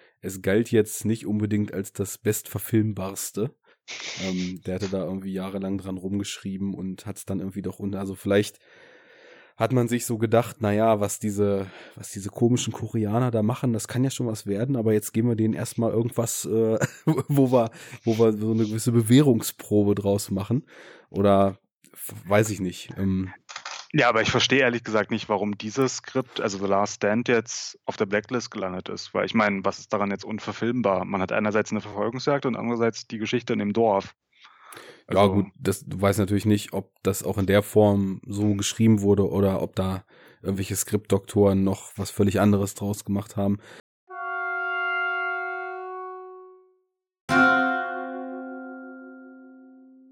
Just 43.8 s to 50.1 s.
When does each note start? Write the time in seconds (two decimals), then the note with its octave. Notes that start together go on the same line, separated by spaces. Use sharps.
44.10 F#4 F5
47.29 C4 F4 F#4